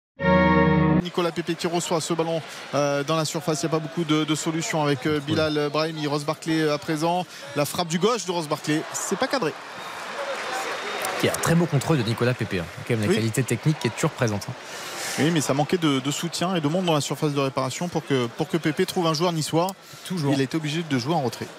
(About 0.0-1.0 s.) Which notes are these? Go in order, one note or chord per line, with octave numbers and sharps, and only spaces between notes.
E2 D#3 F#3 A#4 C#5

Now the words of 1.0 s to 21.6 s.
Nicolas Pépé qui reçoit ce ballon euh, dans la surface. Il n'y a pas beaucoup de, de solutions avec euh, Bilal Brahimi. Ross Barclay euh, à présent. La frappe du gauche de Ross Barclay, c'est pas cadré. Il y a un très beau contrôle de Nicolas Pépé. hein. Quand même la Oui. qualité technique qui est toujours présente. hein. Oui, mais ça manquait de, de soutien et de monde dans la surface de réparation pour que, pour que Pépé trouve un joueur niçois. Toujours. Il a été obligé de jouer en retrait.